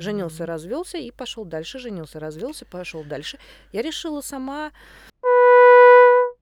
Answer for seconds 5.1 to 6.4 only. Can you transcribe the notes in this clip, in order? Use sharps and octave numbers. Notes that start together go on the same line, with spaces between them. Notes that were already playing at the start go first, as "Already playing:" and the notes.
B4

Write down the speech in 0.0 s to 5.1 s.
женился, развелся и пошел дальше, женился, развелся, пошел дальше. Я решила сама